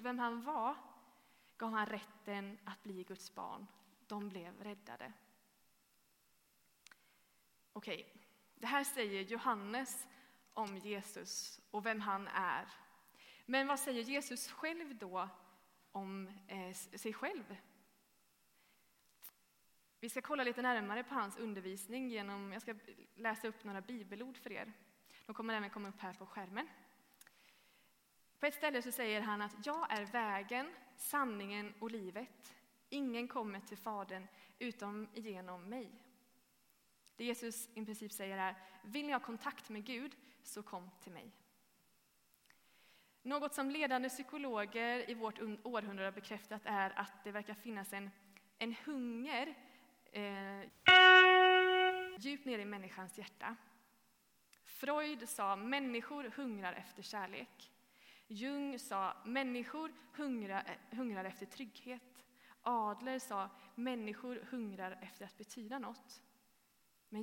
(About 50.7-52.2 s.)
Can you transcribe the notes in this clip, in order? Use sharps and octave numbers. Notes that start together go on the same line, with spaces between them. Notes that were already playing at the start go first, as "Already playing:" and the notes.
F#4 F#5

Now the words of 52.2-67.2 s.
djupt nere i människans hjärta. Freud sa människor hungrar efter kärlek. Jung sa människor hungrar, hungrar efter trygghet. Adler sa människor hungrar efter att betyda något. Men